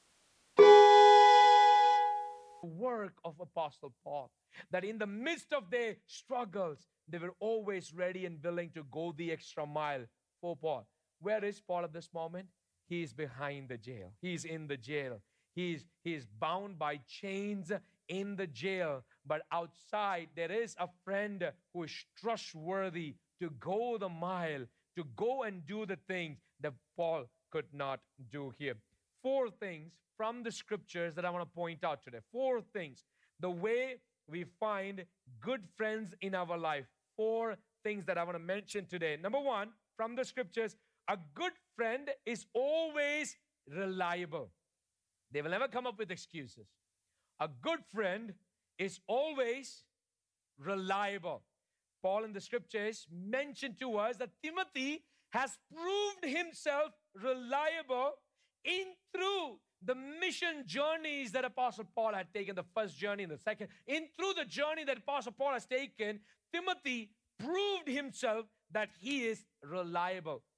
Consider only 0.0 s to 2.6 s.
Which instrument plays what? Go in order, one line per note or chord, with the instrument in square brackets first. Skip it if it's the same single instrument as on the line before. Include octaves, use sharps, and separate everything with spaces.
[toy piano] G#4 [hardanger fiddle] B4 G#5